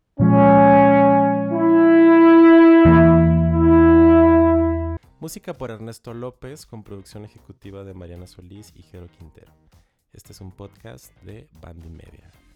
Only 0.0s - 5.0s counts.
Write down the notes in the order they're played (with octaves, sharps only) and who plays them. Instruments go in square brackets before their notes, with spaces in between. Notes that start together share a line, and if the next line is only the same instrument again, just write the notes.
[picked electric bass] A#2 F3 G#3 [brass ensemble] C#4
[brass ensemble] E4
[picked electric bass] E2 E3 A#3
[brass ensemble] E4